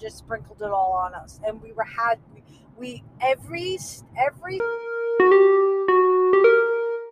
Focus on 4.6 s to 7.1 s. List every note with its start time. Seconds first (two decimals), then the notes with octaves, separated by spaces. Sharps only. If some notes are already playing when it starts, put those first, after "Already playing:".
Already playing: A#4
5.20 F#4
5.31 G4
5.88 F#4
6.33 G4
6.44 A#4